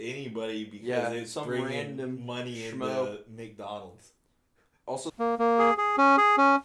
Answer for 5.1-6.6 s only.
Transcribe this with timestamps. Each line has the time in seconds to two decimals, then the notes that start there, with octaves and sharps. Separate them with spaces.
5.19 A#3
5.39 A#3
5.59 G#4
5.78 G#4
5.98 C#4
6.18 G#4
6.38 C#4